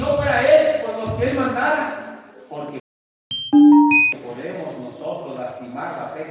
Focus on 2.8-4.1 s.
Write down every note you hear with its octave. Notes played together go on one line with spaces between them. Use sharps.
G7
D4
A#5
D#7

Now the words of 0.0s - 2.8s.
no fuera él, pues los que él mandara. Porque